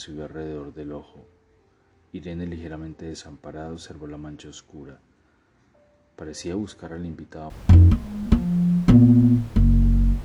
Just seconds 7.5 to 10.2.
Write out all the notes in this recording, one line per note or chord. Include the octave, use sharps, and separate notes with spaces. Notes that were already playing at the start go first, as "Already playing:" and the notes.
F2 D#4
G#3
F3
A#2 B3
F#1